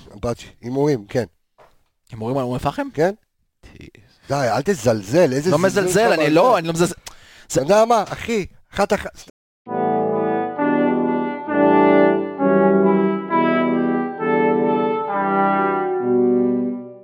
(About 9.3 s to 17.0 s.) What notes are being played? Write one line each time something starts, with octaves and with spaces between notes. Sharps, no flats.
A2 E3 G3 B3
B3
E2 B2 G3 D4
D4
A2 E3 G3 D4
F#2 E3 G3 C#4
E4
E2 B2 G3 E4
G4
E2 D3 G3 A4
A4
G2 E3 G3
F#4
B2 G3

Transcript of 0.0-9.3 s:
אפאצ'י, הימורים, כן. הימורים על אום אל-פחם? כן? די, אל תזלזל, איזה לא זלזול מזלזל, אתה אני. לא, אני לא מזלזל. אתה יודע מה, אחי, אחת אחת.